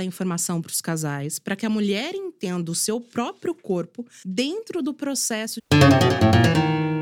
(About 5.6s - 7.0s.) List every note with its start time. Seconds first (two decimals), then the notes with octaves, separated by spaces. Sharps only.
5.71 D3
5.81 C#3
5.91 C3
6.01 B2
6.10 A#2
6.21 A2
6.33 A#2
6.44 E3
6.55 D#3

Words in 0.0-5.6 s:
à informação para os casais, para que a mulher entenda o seu próprio corpo dentro do processo